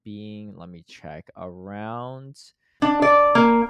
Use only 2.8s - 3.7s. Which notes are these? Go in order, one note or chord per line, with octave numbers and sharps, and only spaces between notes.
D4
D5
A#3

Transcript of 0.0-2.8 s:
being let me check around